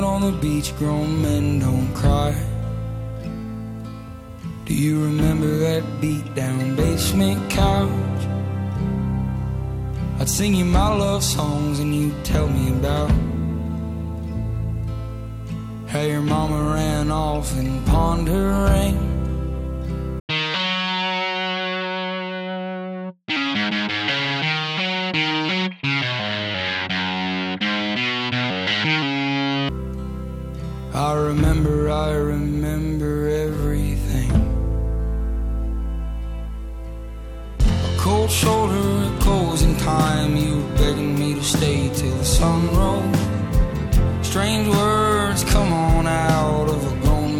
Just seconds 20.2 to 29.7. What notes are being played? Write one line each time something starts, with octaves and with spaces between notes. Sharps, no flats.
D#3
F#3
D#3
C#3
G#2
G#2
G#2
C#3
D#3
F#3
D#3
F#3
C#3
B2
G#2
F#2
F#2
G#2
B2
B2
F#2
G#2
D#3
C#3